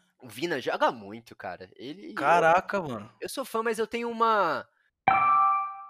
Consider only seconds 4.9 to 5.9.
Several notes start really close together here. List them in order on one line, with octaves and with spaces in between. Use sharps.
G5 E6 D6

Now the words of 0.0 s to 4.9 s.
O Vina joga muito, cara. Ele. Caraca, eu, mano. Eu sou fã, mas eu tenho uma.